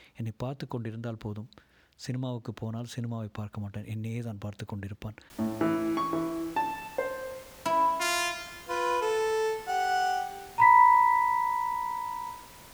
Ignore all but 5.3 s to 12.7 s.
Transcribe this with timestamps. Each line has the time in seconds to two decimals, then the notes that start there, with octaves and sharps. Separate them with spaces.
5.39 A2
5.61 E3
5.97 C#6
6.13 E3
6.56 A5
6.98 C5
7.65 E4
8.00 F4
8.69 F4 B4
9.01 A4
9.68 G4 F#5
10.58 A#5 B5 B6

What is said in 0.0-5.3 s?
என்னை பார்த்து கொண்டிருந்தால் போதும். சினிமாவுக்கு போனால் சினிமாவை பார்க்க மாட்டேன். என்னையே தான் பார்த்து கொண்டிருப்பான்.